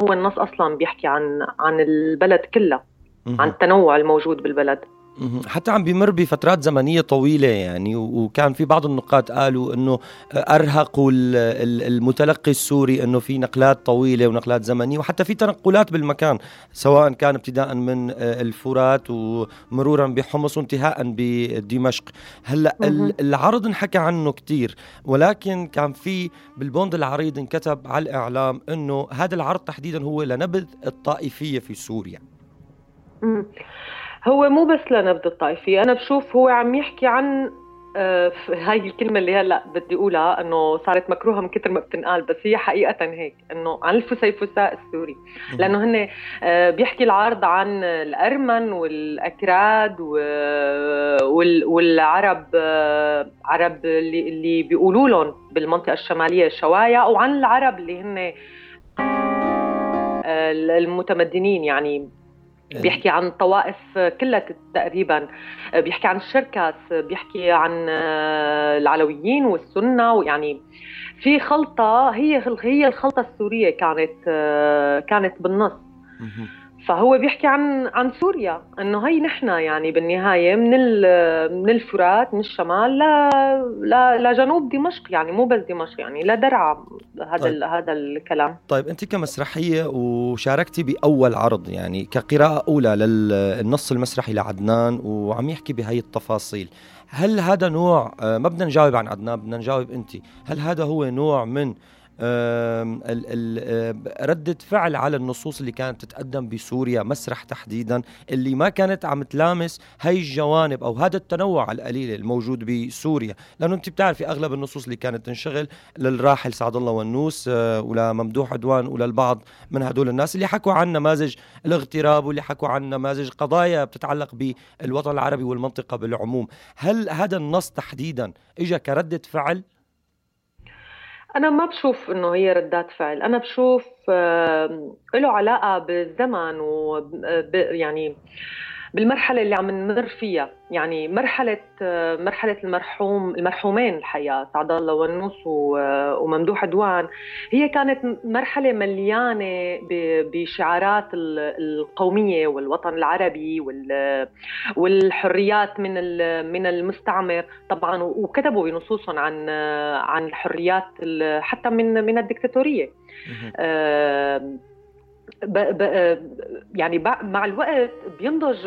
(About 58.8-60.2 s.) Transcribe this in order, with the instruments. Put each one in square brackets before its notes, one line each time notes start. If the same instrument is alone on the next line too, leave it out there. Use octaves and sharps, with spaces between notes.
[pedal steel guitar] G#3 C#4 G4 [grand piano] C4
[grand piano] D#4
F4
F4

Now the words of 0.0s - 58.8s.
هو النص أصلا بيحكي عن عن البلد كلها عن التنوع الموجود بالبلد. حتى عم بمر بفترات زمنية طويلة يعني وكان في بعض النقاد قالوا إنه ارهقوا ال- ال- المتلقي السوري إنه في نقلات طويلة ونقلات زمنية وحتى في تنقلات بالمكان سواء كان ابتداء من آه، الفرات ومرورا بحمص وانتهاء بدمشق. هلأ العرض انحكى عنه كتير ولكن كان في بالبوند العريض انكتب على الإعلام إنه هذا العرض تحديدا هو لنبذ الطائفية في سوريا. هو مو بس لنبذ الطائفية أنا بشوف هو عم يحكي عن آه، هاي الكلمة اللي هلأ بدي أقولها إنه صارت مكروهة من كثر ما بتنقال بس هي حقيقة هيك إنه عن الفسيفساء السوري. لأنه هن آه، بيحكي العرض عن الأرمن والأكراد و- وال- والعرب آه، عرب اللي اللي بيقولوا لهم بالمنطقة الشمالية الشوايع وعن العرب اللي هن